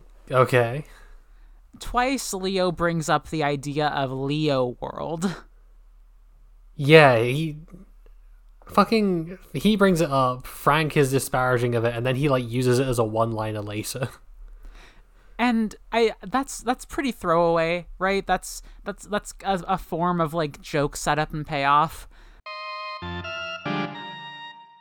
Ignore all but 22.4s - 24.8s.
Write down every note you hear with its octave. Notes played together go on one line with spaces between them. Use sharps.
D#5 C6
F2 A5
E5 F6
D3 F3 G3 G#3 D4
A#5